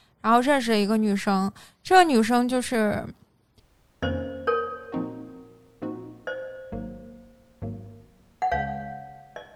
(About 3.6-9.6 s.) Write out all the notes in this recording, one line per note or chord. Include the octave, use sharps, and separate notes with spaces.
F2 C3 D#3 A#3 C#4 C5 D#5
A#4 C#5
A#2 F3 C4 D#4 F#4
A#2 F3 C4 D#4 F#4
C5 D#5
G#1 G#2 F#3 A#3
G#1 G#2 F#3 A#3
F#5
C#2 C#3 G#3 C#5 F5
D#5